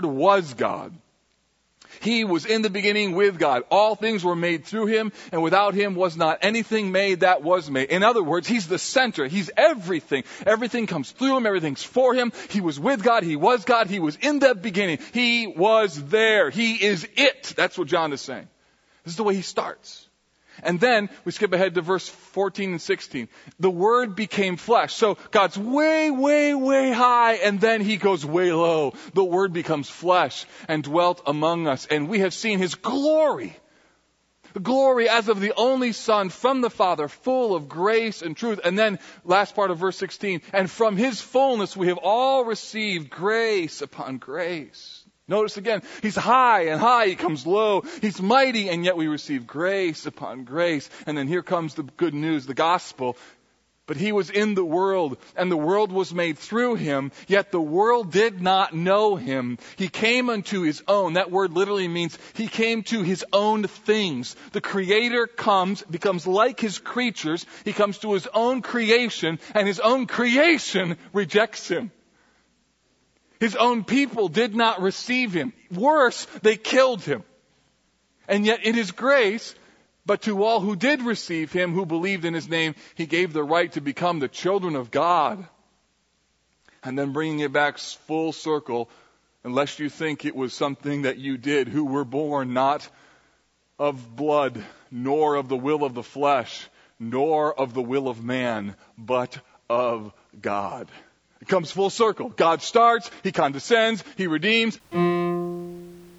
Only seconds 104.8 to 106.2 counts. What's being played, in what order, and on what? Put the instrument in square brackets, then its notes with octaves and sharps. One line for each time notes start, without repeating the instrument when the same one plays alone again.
[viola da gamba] F3